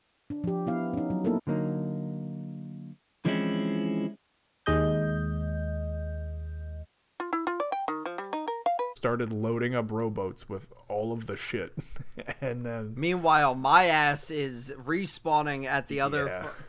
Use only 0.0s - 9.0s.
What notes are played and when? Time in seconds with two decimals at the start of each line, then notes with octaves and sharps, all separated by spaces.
0.30 D4
0.44 F3 G4
0.67 B3 E4 F5
0.93 C#4 D#4
1.10 F#3
1.24 A#3 B3 D#4 E4 A4 A#4
1.47 D3 F#3 A#3 D#4
3.25 E3 F3 G#3 C4 C#4 E4
4.66 D#2 G#3 D#5 G6
7.20 F4
7.33 E4
7.47 F4
7.60 D5
7.72 G5
7.88 D#3
8.06 F3
8.18 G3
8.33 D#4
8.48 A#4
8.66 F5
8.79 B4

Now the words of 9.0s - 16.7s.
started loading up rowboats with all of the shit, and then Meanwhile, my ass is respawning at the other Yeah. f-